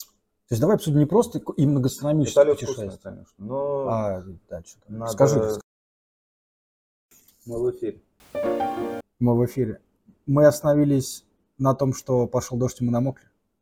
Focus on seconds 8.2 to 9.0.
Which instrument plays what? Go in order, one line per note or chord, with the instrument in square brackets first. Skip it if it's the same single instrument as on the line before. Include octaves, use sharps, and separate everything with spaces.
[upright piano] D5
[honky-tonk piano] A#3 D4 F4 [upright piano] C#5
[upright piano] G5
[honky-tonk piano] A#3 D4 F4